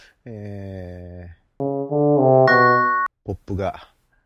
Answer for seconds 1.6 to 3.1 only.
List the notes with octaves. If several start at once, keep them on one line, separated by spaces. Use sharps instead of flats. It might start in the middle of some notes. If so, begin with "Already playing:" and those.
Already playing: C#3
D3
C3
B2 C#6 F#6 A#6